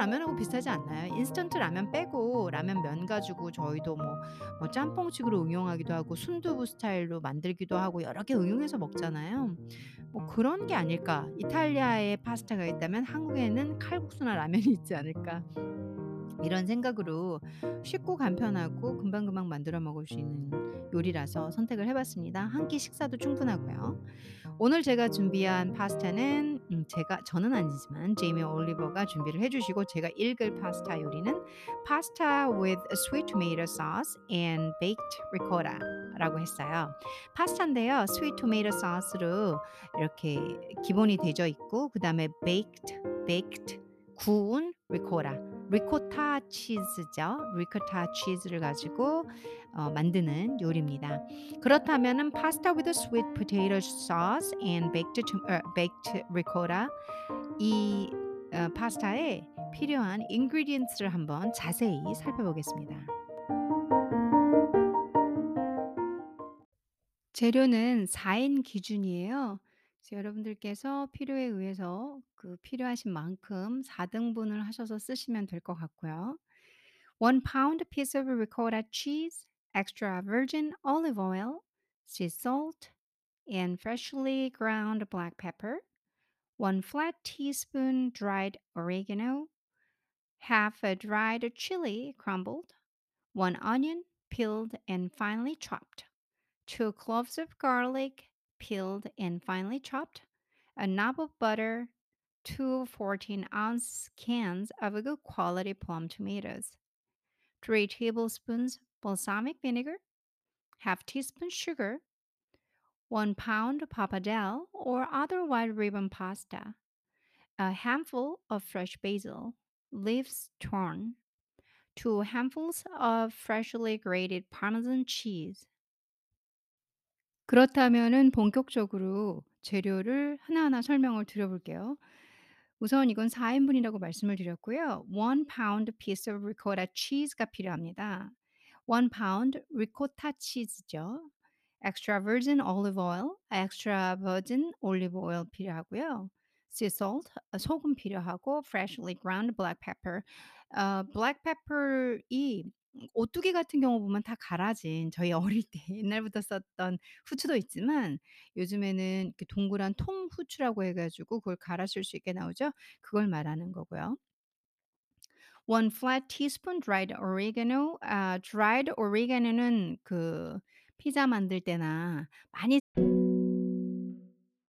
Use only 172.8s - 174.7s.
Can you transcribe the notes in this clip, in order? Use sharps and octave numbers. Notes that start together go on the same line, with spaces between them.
F#3 B3